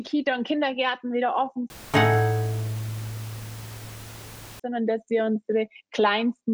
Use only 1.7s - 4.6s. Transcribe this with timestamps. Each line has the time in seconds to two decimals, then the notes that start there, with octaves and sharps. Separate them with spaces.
1.94 A2 D#4 G#4 E5 F#5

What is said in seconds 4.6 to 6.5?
sind und dass wir unsere Kleinsten